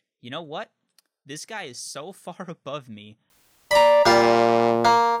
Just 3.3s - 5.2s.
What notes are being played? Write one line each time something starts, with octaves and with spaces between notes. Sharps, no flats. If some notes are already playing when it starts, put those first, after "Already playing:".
D5 A#5 B5
A#2 G3 F4
A#3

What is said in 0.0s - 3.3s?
"You know what? This guy is so far above me.